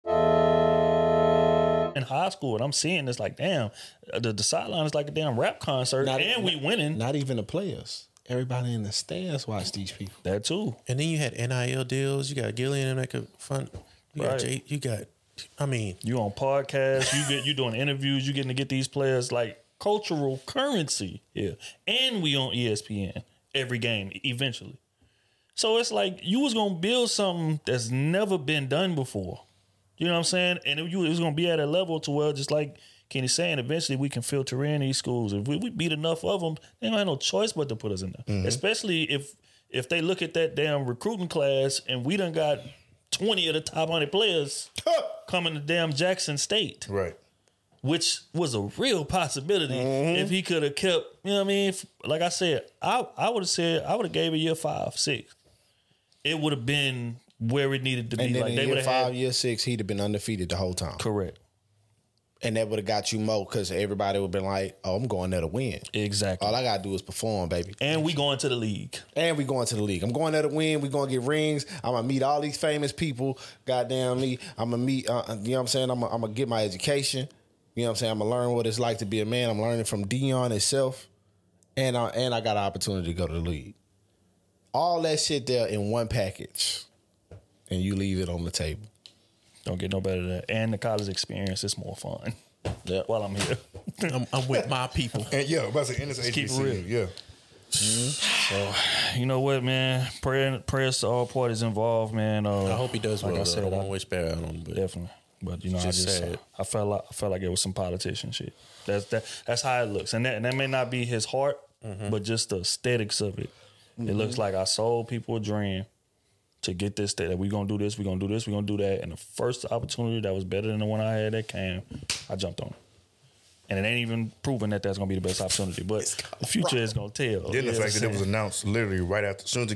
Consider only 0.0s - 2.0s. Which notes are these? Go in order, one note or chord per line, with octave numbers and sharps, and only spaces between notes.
E2 F4 A4 D#5 E5